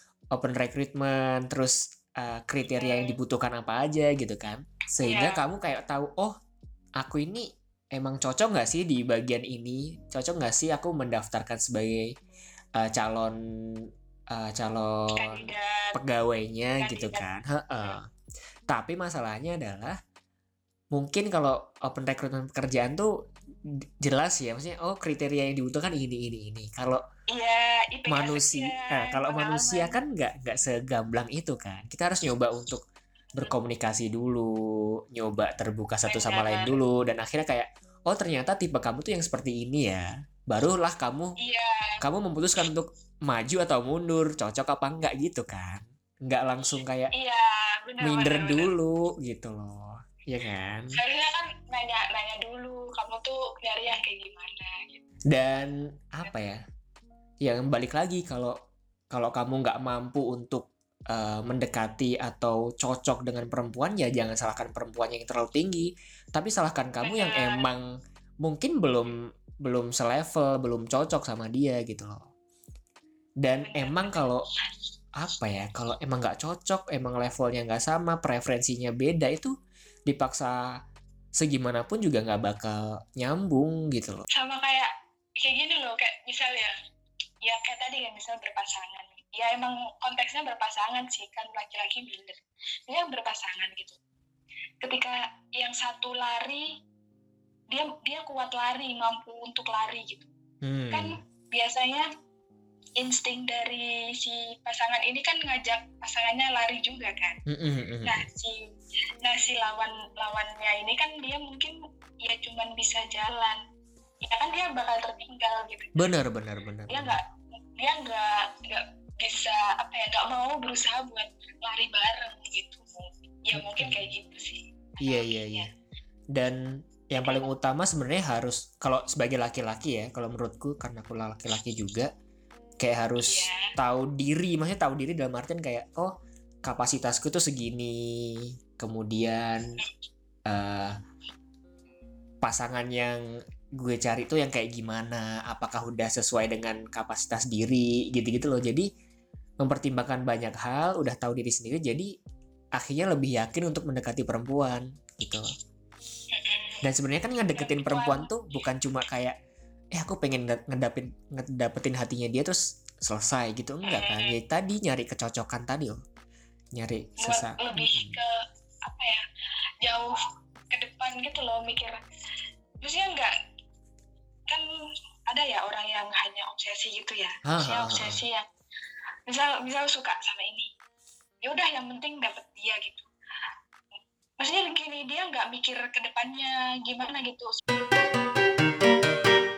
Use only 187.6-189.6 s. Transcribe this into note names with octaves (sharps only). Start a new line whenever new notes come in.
B3
G4 C#5
B3
G4 C#5
D#3
G3 A#3
D#3
G3 A#3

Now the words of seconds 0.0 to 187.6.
open recruitment terus uh, kriteria yang dibutuhkan apa aja gitu kan sehingga Iya. kamu kayak tahu oh aku ini emang cocok nggak sih di bagian ini cocok nggak sih aku mendaftarkan sebagai uh, calon uh, calon kandidat pegawainya gitu kan. Kandidat. Heeh. Tapi masalahnya adalah mungkin kalau open recruitment pekerjaan tuh jelas ya maksudnya oh kriteria yang dibutuhkan ini ini ini. Kalau iya IPS manusia aja, nah, kalau pengalaman. manusia kan nggak nggak segamblang itu kan. Kita harus nyoba untuk berkomunikasi dulu, nyoba terbuka satu sama lain dulu dan akhirnya kayak oh ternyata tipe kamu tuh yang seperti ini ya. Barulah kamu iya kamu memutuskan untuk maju atau mundur, cocok apa enggak gitu kan. Nggak langsung kayak iya benar minder benar. dulu gitu loh. Iya kan? Harusnya kan nanya nanya dulu kamu tuh nyari yang kayak gimana gitu. Dan apa ya? Yang balik lagi kalau kalau kamu nggak mampu untuk eh, mendekati atau cocok dengan perempuan ya jangan salahkan perempuan yang terlalu tinggi, tapi salahkan kamu yang emang mungkin belum belum selevel, belum cocok sama dia gitu loh. Dan Benar, emang kalau apa ya kalau emang nggak cocok emang levelnya nggak sama preferensinya beda itu dipaksa segimanapun juga nggak bakal nyambung gitu loh Sama kayak kayak gini loh kayak misalnya ya kayak tadi kan misal berpasangan. Ya emang konteksnya berpasangan sih kan laki-laki minder. Dia berpasangan gitu. Ketika yang satu lari dia dia kuat lari, mampu untuk lari gitu. Hmm. kan biasanya insting dari si pasangan ini kan ngajak pasangannya lari juga kan. Mm, mm, mm. Nah si nah si lawan lawannya ini kan dia mungkin ya cuman bisa jalan. Ya kan dia bakal tertinggal gitu. benar benar benar Dia nggak dia nggak nggak bisa apa ya nggak mau berusaha buat lari bareng gitu. Ya mungkin kayak gitu sih. iya iya iya dan yang paling utama sebenarnya harus kalau sebagai laki-laki ya kalau menurutku karena aku laki-laki juga kayak harus Iya. tahu diri maksudnya tahu diri dalam artian kayak oh kapasitasku tuh segini. Kemudian eh pasangan yang gue cari tuh yang kayak gimana? Apakah udah sesuai dengan kapasitas diri? Gitu-gitu loh. Jadi mempertimbangkan banyak hal udah tahu diri sendiri jadi akhirnya lebih yakin untuk mendekati perempuan gitu dan sebenarnya kan ngedeketin perempuan tuh bukan cuma kayak eh aku pengen ngedapin ngedapetin hatinya dia terus selesai gitu. Enggak kan? Ya tadi nyari kecocokan tadi loh nyari sesa lebih ke apa ya jauh ke depan gitu loh mikir. Maksudnya enggak kan ada ya orang yang hanya obsesi gitu ya. Maksudnya obsesi yang misal misal suka sama ini. Ya udah yang penting dapet dia gitu. Maksudnya gini dia nggak mikir ke depannya gimana gitu.